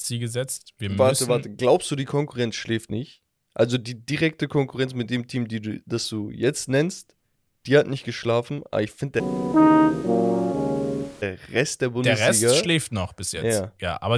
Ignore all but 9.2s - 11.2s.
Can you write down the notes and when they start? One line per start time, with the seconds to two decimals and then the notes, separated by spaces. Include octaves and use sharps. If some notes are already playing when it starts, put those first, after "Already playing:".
Already playing: D#2 C#3 F#3 B3
9.53 D#2 C#3 E3 D#4
10.02 A#2 F#3 A#3 C#4
10.52 D#2 C#3 G#3